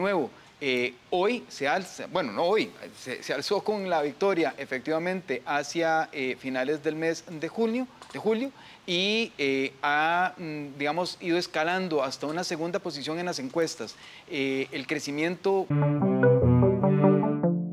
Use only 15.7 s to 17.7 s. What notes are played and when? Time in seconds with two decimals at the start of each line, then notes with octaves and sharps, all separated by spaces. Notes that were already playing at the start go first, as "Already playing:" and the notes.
Already playing: D3
15.82 D4
16.02 C3 G3
16.23 B4
16.42 F2 B2
16.62 G3
16.83 D3 G3
17.04 G3
17.23 A3
17.43 F3